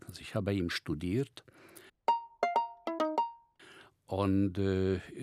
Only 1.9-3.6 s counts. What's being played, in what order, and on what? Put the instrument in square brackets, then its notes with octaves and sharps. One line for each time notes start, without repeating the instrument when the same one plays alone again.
[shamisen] A#5
F5
A#5
E4
D#4
A#5